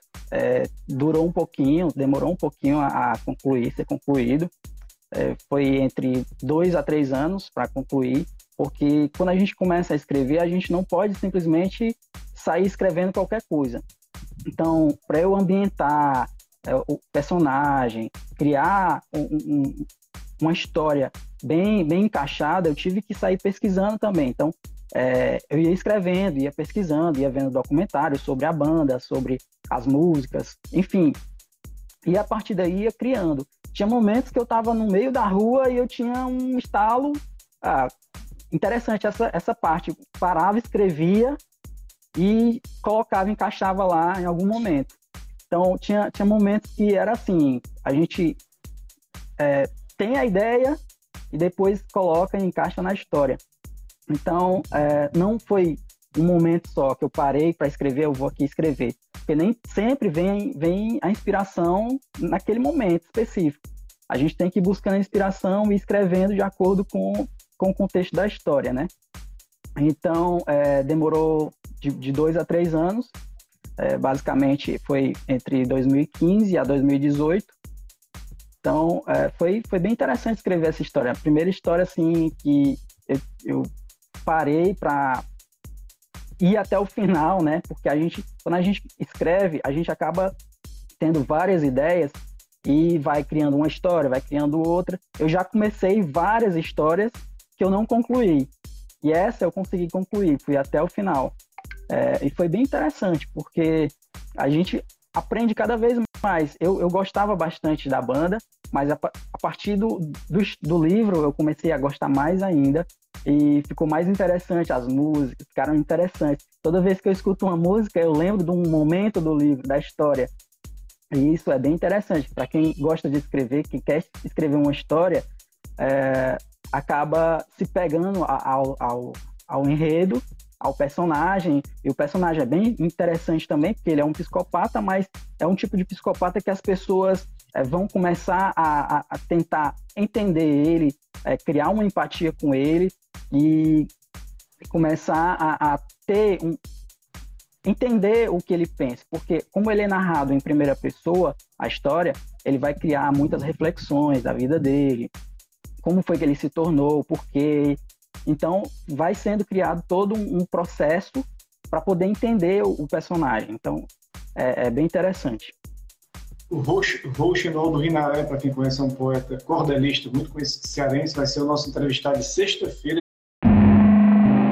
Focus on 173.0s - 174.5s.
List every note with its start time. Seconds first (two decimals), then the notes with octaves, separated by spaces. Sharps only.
173.44 G#1 F#2 C#3 G#3 A#3
174.25 C3